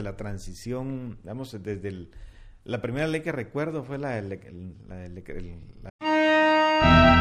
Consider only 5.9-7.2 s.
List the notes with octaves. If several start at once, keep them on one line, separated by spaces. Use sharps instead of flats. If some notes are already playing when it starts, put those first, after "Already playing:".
D#4 A#5
F1 E2 E5 G5